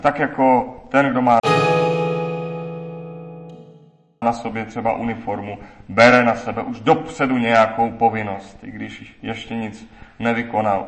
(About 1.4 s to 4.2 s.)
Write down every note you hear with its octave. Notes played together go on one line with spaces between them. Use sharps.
C#2 D3 E3 G#4 D#5